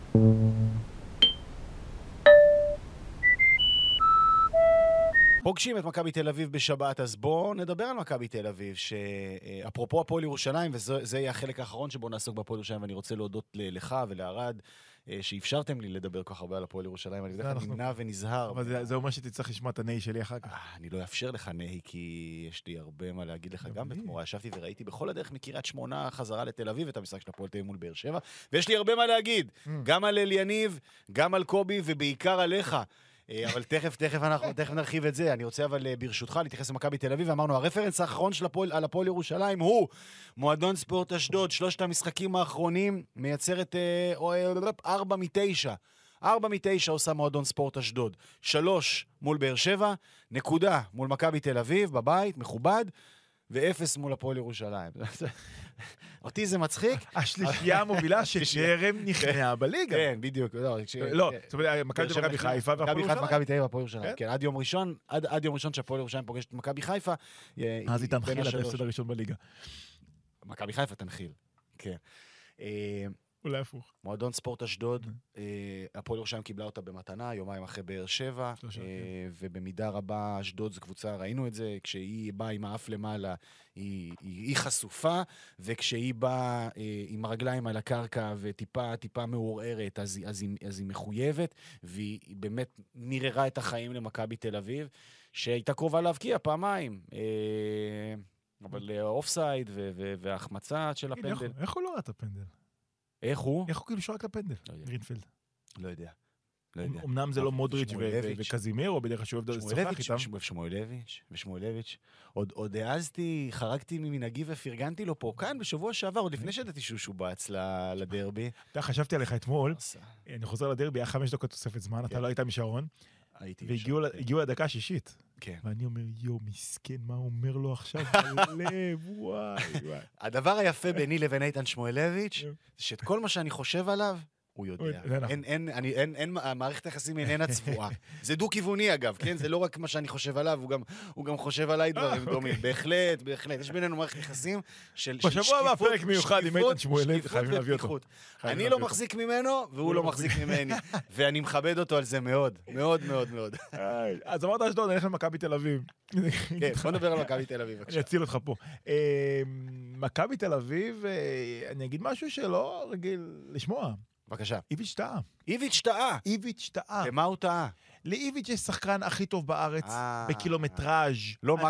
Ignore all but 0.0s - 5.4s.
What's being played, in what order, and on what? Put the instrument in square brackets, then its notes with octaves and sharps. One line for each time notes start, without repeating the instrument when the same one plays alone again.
[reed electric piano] A2
[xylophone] G7
D5
[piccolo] B6
C7
F#7
E6
E5
A#6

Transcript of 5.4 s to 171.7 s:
פוגשים את מכבי תל אביב בשבת, אז בואו נדבר על מכבי תל אביב, שאפרופו הפועל ירושלים, וזה יהיה החלק האחרון שבו נעסוק בהפועל ירושלים, ואני רוצה להודות לך ולערד, אה, שאפשרתם לי לדבר כל כך הרבה על הפועל ירושלים, אני בדרך כלל נמנע ונזהר. אבל זה- אומר שתצטרך לשמוע את הנהי שלי אחר כך. אה, אני לא אאפשר לך נהי, כי יש לי הרבה מה להגיד לך גם. בתמורה. ישבתי וראיתי בכל הדרך מקריית שמונה חזרה לתל אביב את המשחק של הפועל תל אביב מול באר שבע, ויש לי הרבה מה להגיד, Mm. גם על אליניב, גם על קובי, ובעיקר עליך. אה, אבל תכף, תכף אנחנו, תכף נרחיב את זה. אני רוצה אבל אה, ברשותך להתייחס למכבי תל אביב, ואמרנו, הרפרנס האחרון של הפועל, על הפועל ירושלים הוא מועדון ספורט אשדוד, שלושת המשחקים האחרונים, מייצרת אה, ארבע מתשע. ארבע מתשע עושה מועדון ספורט אשדוד. שלוש מול באר שבע, נקודה מול מכבי תל אביב, בבית, מכובד, ואפס מול הפועל ירושלים. אותי זה מצחיק. השלישייה המובילה שטרם נכנעה בליגה. כן, בדיוק. לא, לא, זאת אומרת, מכבי תל אביב, מכבי חיפה והפועל מכבי חיפה, ירושלים. מכבי תל אביב, הפועל ירושלים. כן. כן, עד יום ראשון, עד יום ראשון שהפועל ירושלים פוגשת את מכבי חיפה. אה, אז היא תנחיל את. ההפסד הראשון בליגה. מכבי חיפה תנחיל, כן. אולי הפוך. מועדון ספורט אשדוד. אה, הפועל ירושלים קיבלה אותה במתנה, יומיים אחרי באר שבע, אה, כן. ובמידה רבה אשדוד זו קבוצה, ראינו את זה, כשהיא באה עם האף למעלה, היא, חשופה, וכשהיא באה אה, עם הרגליים על הקרקע וטיפה טיפה מעורערת, אז, היא- מחויבת, והיא היא באמת נראה את החיים למכבי תל אביב, שהייתה קרובה להבקיע פעמיים. אבל אופסייד ו- ו- וההחמצה של הפנדל. איך הוא לא ראה את הפנדל? איך הוא? איך הוא כאילו שרק לפנדל? לא יודע. גרינפילד. לא יודע. לא יודע. אמנם זה לא מודריץ' ו- שמואלביץ'. וקזימירו, בדרך כלל שהוא אוהב לשוחח שמואלביץ', איתם. ושמואל- ושמואלביץ'. עוד, העזתי, חרגתי ממנהגי ופרגנתי לו פה, כאן, בשבוע שעבר, עוד לפני שידעתי שהוא שובץ לדרבי. אתה חשבתי עליך אתמול. אני חוזר לדרבי, היה חמש דקות תוספת זמן, אתה כן. לא היית משרון, הייתי והגיעו הגיעו לדקה השישית. כן. ואני אומר, יואו, מסכן, מה הוא אומר לו עכשיו בלב, וואי, וואי. הדבר היפה ביני לבין איתן שמואלביץ', כן. זה שאת כל מה שאני חושב עליו, הוא יודע. זה נכון. אין, אין, אני, אין, אין, המערכת היחסים איננה צבועה. זה דו-כיווני אגב, כן? זה לא רק מה שאני חושב עליו, הוא גם, הוא גם חושב עליי דברים אה, דומים. בהחלט, בהחלט. יש בינינו מערכת יחסים של של בשבוע הבא שקיפות- פרק מיוחד עם שקיפות- איתן שקיפות חייבים להביא אותו. אני לא. מחזיק ממנו, והוא לא מחזיק ממני. ואני מכבד אותו על זה מאוד, מאוד מאוד מאוד. אז אמרת אשדוד, נלך למכבי תל אביב. כן, בוא נדבר על מכבי תל אביב, אני בבקשה. אציל אותך פה. אה, מכבי תל אביב, אה, אני אגיד משהו שלא רגיל לשמוע. בבקשה. איביץ' טעה. איביץ' טעה. איביץ' טעה. במה הוא טעה? לאיביץ' יש שחקן הכי טוב בארץ, אה. בקילומטראז' לא ענק.